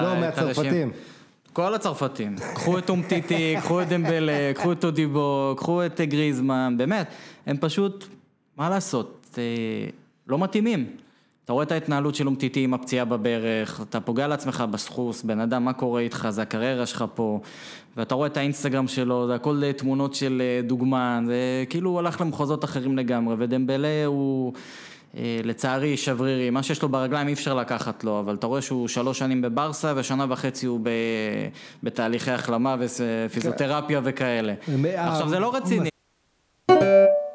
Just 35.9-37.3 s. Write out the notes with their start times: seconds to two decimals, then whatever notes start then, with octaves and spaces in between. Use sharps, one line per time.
36.69 F#4
36.75 D#4
36.81 G3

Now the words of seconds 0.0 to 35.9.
לא? מהצרפתים. כל הצרפתים, קחו את אומטיטי, קחו את דמבלה, קחו את טודיבו, קחו את גריזמן, באמת, הם פשוט, מה לעשות, אה, לא מתאימים. אתה רואה את ההתנהלות של אומטיטי עם הפציעה בברך, אתה פוגע לעצמך בסחוס, בן אדם, מה קורה איתך, זה הקריירה שלך פה, ואתה רואה את האינסטגרם שלו, זה הכל אה, תמונות של אה, דוגמן, זה כאילו הוא הלך למחוזות אחרים לגמרי, ודמבלה הוא... אה, לצערי שברירי, מה שיש לו ברגליים אי אפשר לקחת לו, אבל אתה רואה שהוא שלוש שנים בברסה ושנה וחצי הוא ב... בתהליכי החלמה ופיזיותרפיה וכאלה. עכשיו זה לא רציני.